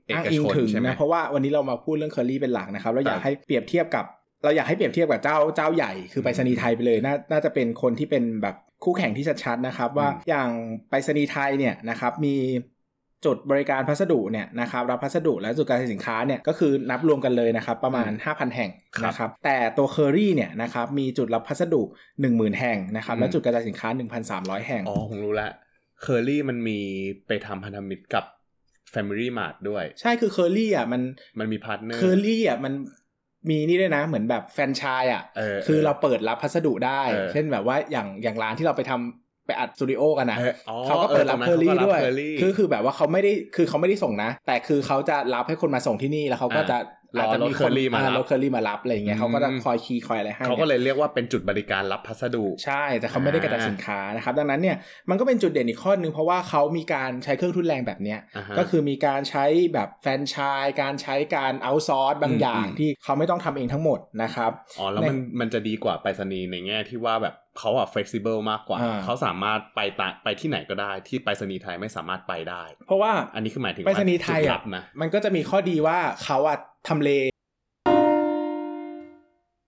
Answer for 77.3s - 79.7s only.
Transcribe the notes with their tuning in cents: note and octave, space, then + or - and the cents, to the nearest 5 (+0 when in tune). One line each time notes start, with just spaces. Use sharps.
D4 +35 F4 +0 A#5 +0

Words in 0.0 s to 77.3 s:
อ้างอิงถึงเอกชนใช่ไหมนะ เพราะว่าวันนี้เรามาพูดเรื่องเคอรี่เป็นหลักนะครับ เราอยากครับให้เปรียบเทียบกับเราอยากให้เปรียบเทียบกับเจ้าเจ้าใหญ่คือไปรษณีย์ไทยไปเลยน่าน่าจะเป็นคนที่เป็นแบบคู่แข่งที่ชัดๆนะครับ ว่าอย่างไปรษณีย์ไทยเนี่ยนะครับมี จุดบริการพัสดุเนี่ยนะครับรับพัสดุและจุดกระจายสินค้าเนี่ยก็คือนับรวมกันเลยนะครับประมาณ 5,000 แห่ง นะครับแต่ตัวเคอรี่เนี่ยนะครับมีจุดรับพัสดุ 10,000 แห่งนะครับและจุดกระจายสินค้า 1,300 แห่งอ๋อผมรู้ละ เคอรี่มันมีไปทำพันธมิตรกับ Family Mart ด้วย ใช่คือเคอรี่อะมัน มันมี partner Kerry อะมัน มีนี่ด้วยนะเหมือนแบบแฟรนไชส์อะเออคือเราเปิดรับพัสดุได้เออเช่นแบบว่าอย่างอย่างร้านที่เราไปทำไปอัดสตูดิโอกันนะเอออ๋อเขาก็เปิดรับเออเคอรี่ตรงนั้นเขาก็รับด้วย Curly คือคือแบบว่าเขาไม่ได้คือเขาไม่ได้ส่งนะ แต่คือเขาจะรับให้คนมาส่งที่นี่แล้วเขาก็จะร ออาจจะรถมี Curly มารับรถเคอรี่มารับอะไรอย่างเงี้ยอืมเขาก็จะคอย key คอยอะไรให้เขาก็เลยเรียกว่าเป็นจุดบริการรับพัสดุ ใช่แต่เขาไม่ได้กระจายสินค้านะครับดังนั้นเนี่ย มันก็เป็นจุดเด่นอีกข้อหนึ่งเพราะว่าเขามีการใช้เครื่องทุ่นแรงแบบเนี้ยอ่าฮะก็คือมีการใช้แบบแฟรนไชส์การใช้การ outsource บางอืมอย่างอืมที่เขาไม่ต้องทำเองทั้งหมดนะครับอ๋อแล้วมันในมันจะดีกว่าไปรษณีย์ในแง่ที่ว่าแบบเขาอะ flexible มากกว่าอ่าเขาสามารถไปตะไปที่ไหนก็ได้ที่ไปรษณีย์ไทยไม่สามารถไปได้ เพราะว่าอันนี้คือหมายถึงไปรษณีย์ไทยจุดอะลับนะมันก็จะมีข้อดีว่าเขาอะ ทำเล